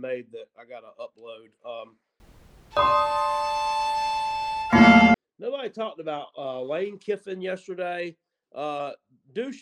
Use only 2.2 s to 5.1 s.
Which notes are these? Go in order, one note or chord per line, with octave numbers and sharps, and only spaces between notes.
D5 A5 C6 D#6
D#2 A2 F#3 A3 B3 A4 F5 C#7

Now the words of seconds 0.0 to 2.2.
made that I got to upload. Um